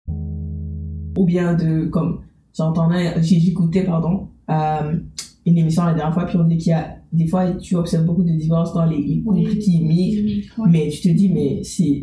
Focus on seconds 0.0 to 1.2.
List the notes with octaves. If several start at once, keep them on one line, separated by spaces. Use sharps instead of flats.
E2 D#3 G#3